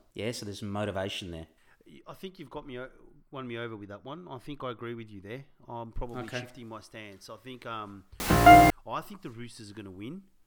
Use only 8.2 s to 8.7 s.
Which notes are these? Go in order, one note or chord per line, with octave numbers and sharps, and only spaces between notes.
A#1
D#3 F5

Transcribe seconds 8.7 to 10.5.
I think the Roosters are going to win.